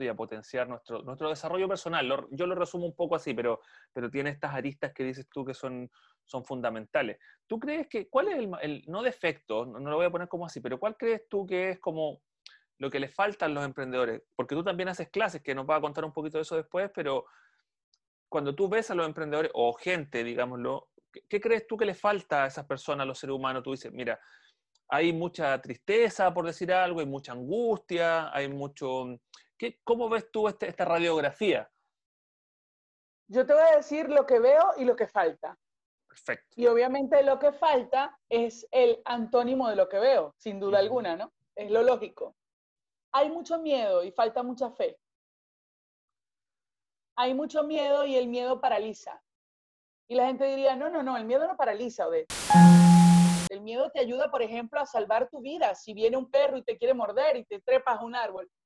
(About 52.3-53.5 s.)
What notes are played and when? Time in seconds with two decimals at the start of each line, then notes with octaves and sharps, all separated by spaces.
52.50 F3 G#5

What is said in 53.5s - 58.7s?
El miedo te ayuda, por ejemplo, a salvar tu vida. Si viene un perro y te quiere morder y te trepas a un árbol.